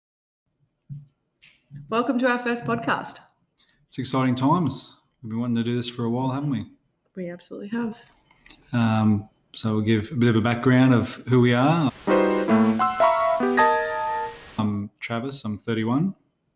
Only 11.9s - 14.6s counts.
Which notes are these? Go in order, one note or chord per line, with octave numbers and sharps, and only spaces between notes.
G3 D#4 F4 F#4 B4 C5
A2 A3 A#3 E4
F#5 C6 E6
E5 F5 A#5 B5 C#6
B3 G4
A#4 D#5 A5 D#6 G#6 A#6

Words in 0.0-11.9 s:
Welcome to our first podcast. It's exciting times. We've been wanting to do this for a while, haven't we? We absolutely have. Um, so we'll give a bit of a background of who we are.